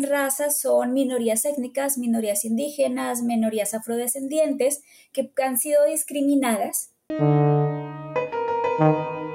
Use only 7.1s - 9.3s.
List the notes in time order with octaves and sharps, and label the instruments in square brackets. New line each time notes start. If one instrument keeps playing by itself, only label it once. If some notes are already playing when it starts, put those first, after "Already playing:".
Already playing: [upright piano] D#4
[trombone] D3
[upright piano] B4
A#4
A#4
B4
[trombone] D#3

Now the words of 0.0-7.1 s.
razas son minorías étnicas, minorías indígenas, minorías afrodescendientes que han sido discriminadas